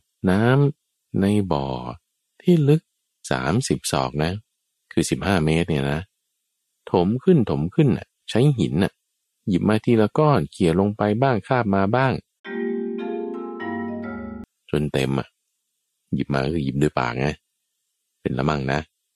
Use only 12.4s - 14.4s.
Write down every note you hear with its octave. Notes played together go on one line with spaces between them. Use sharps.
G3 G#3 A#3 C4 F4 G4
C4 F4 G#4 A4 F5 A5
G#5 C6 E6
G2 G3 A#3 E4 F5
D#5
D2 G#3 C#5 E6 F6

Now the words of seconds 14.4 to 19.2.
จนเต็มอะหยิบมาคือหยิบด้วยปากไงเป็นละมั่งนะ